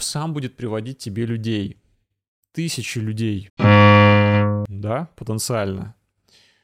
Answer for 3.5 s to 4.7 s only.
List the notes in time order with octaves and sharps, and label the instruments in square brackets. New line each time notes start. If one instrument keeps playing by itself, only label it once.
[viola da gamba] G#2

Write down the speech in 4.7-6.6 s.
да, потенциально.